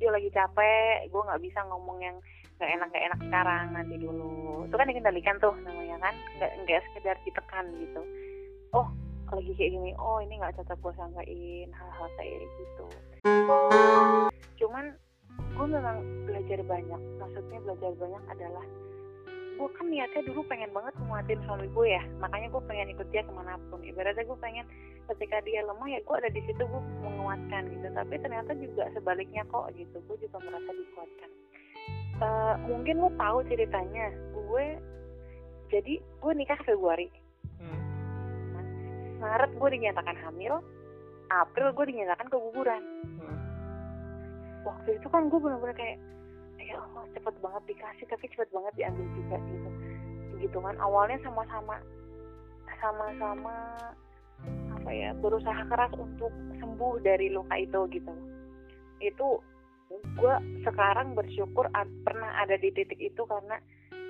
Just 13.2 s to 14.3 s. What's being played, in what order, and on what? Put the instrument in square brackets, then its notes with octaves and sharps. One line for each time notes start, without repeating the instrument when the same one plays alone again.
[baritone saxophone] G#3 [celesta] G#4
[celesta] C#5 G#5 B5 D6
[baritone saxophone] A3 [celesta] G#4
[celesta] C#5 G#5 B5 D6